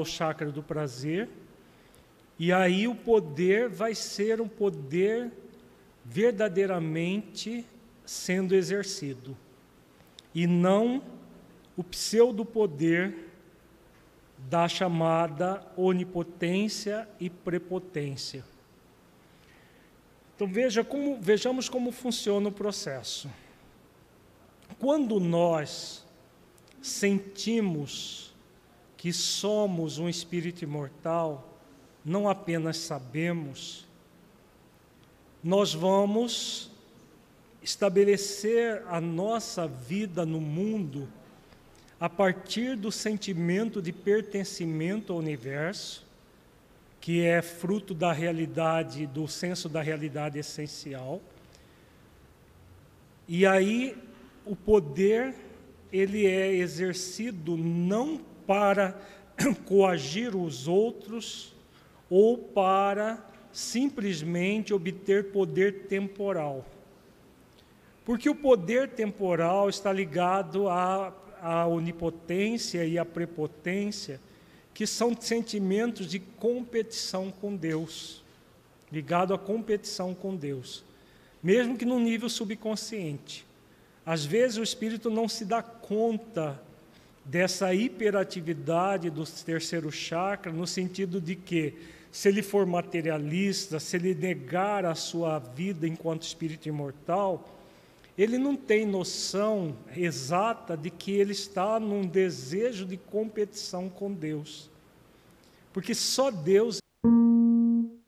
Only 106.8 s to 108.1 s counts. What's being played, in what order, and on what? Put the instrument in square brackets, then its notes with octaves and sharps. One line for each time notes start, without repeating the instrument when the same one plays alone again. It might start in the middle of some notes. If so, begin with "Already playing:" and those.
[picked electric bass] A#3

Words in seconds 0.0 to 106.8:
chakra do prazer, e aí o poder vai ser um poder verdadeiramente sendo exercido, e não o pseudo-poder da chamada onipotência e prepotência. Então veja como, vejamos como funciona o processo. Quando nós sentimos que somos um espírito imortal, não apenas sabemos, nós vamos estabelecer a nossa vida no mundo a partir do sentimento de pertencimento ao universo, que é fruto da realidade, do senso da realidade essencial. E aí o poder ele é exercido não para coagir os outros ou para simplesmente obter poder temporal porque o poder temporal está ligado à, à onipotência e à prepotência, que são sentimentos de competição com Deus, ligado à competição com Deus, mesmo que no nível subconsciente. Às vezes o espírito não se dá conta dessa hiperatividade do terceiro chakra, no sentido de que, se ele for materialista, se ele negar a sua vida enquanto espírito imortal, ele não tem noção exata de que ele está num desejo de competição com Deus. Porque só Deus